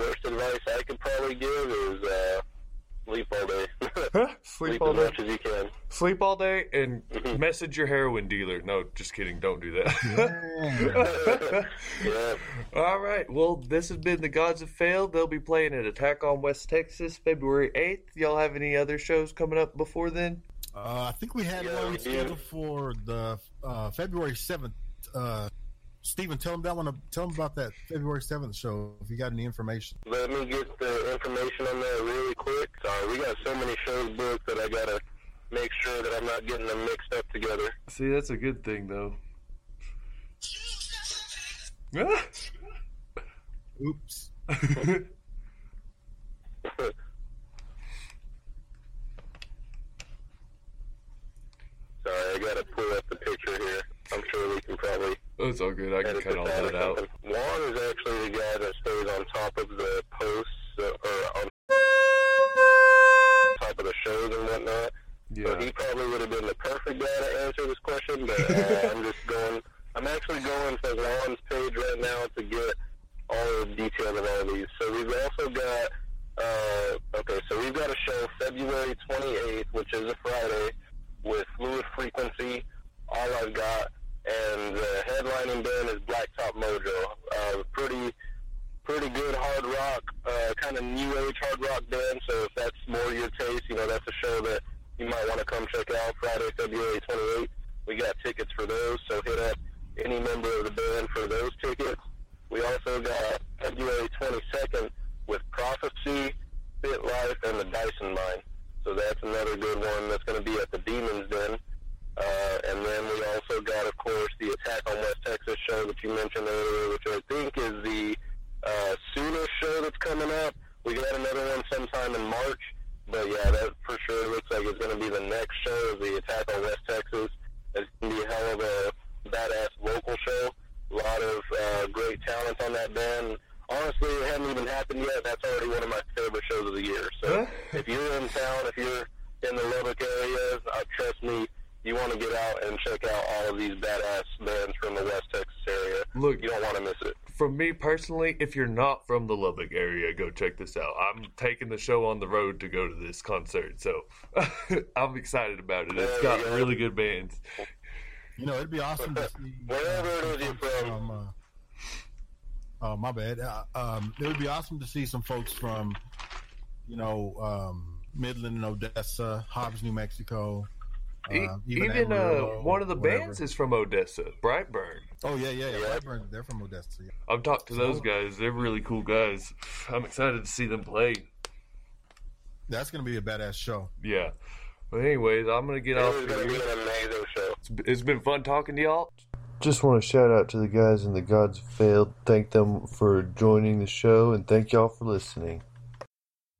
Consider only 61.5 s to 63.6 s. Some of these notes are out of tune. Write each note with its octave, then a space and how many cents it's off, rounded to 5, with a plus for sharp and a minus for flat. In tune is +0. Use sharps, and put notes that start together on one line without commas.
C5 +40
C5 +0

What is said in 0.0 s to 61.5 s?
Worst advice I could probably give is uh, sleep all day. Sleep sleep all as day. much as you can. Sleep all day and message your heroin dealer. No, just kidding. Don't do that. Yeah. all right. Well, this has been the Gods Have Failed. They'll be playing at Attack on West Texas February 8th. Y'all have any other shows coming up before then? Uh, I think we had Yeah, we one do. scheduled for the uh, February 7th. Uh, Steven, tell them that one. Tell them about that February 7th show if you got any information. Let me get the information on that really quick. Sorry, we got so many shows booked that I gotta make sure that I'm not getting them mixed up together. See, that's a good thing, though. Oops. Sorry, I gotta pull up the picture here. I'm sure we can probably That's all good. I can cut all that out. Juan is actually the guy that stays on top of the posts uh, or on